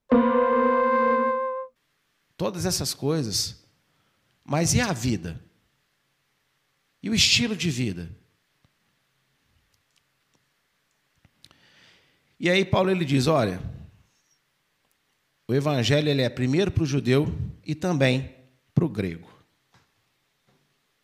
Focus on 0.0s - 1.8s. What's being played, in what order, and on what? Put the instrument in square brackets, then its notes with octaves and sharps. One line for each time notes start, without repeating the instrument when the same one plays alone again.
[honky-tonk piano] A#3 B3 [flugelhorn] C5